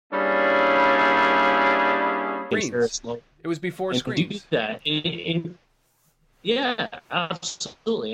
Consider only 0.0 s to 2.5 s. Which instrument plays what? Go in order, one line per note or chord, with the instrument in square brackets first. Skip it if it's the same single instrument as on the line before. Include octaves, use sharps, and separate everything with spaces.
[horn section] G3 A#3 C#4 D4 E4 G#4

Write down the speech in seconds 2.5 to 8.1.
and share a It was before and do screens. that. And, and- yeah, absolutely.